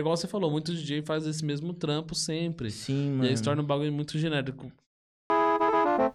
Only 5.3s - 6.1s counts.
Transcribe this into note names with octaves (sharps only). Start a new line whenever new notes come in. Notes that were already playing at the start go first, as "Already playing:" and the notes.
Already playing: E4 G#4
E4 G#4
A4
E4 G#4
D4 F4
A3 C4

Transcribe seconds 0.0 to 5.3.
igual você falou, muito DJ faz esse mesmo trampo sempre. Sim, E mano. aí se torna um bagulho muito genérico.